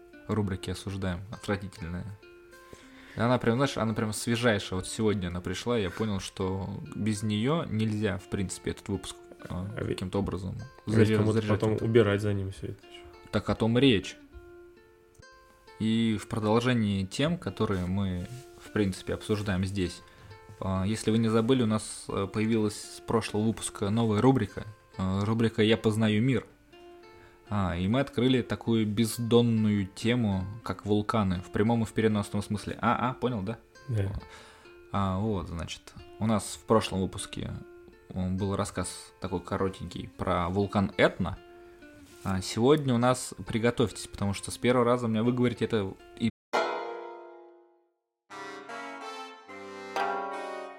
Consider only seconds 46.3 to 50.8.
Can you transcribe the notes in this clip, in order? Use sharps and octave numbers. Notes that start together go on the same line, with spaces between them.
F4 G#4 A#4 B4 E5
G#2 C#3 G3
A#3 C#4 E4
C4 A4
G2 C4
C#3 G3
D#4 F#4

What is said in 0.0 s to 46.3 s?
рубрики «Осуждаем». Отвратительная. Она прям, знаешь, она прям свежайшая. Вот сегодня она пришла, и я понял, что без нее нельзя, в принципе, этот выпуск а, А каким-то образом кому-то заряжать. потом убирать за ним все это. ещё. Так о том речь. И в продолжении тем, которые мы, в принципе, обсуждаем здесь. а, Если вы не забыли, у нас э, появилась с прошлого выпуска новая рубрика. э, Рубрика «Я познаю мир». А, и мы открыли такую бездонную тему, как вулканы, в прямом и в переносном смысле. А, а, понял, да? Да. А, вот, значит, у нас в прошлом выпуске э, был рассказ такой коротенький про вулкан Этна. А сегодня у нас приготовьтесь, потому что с первого раза у меня выговорить это и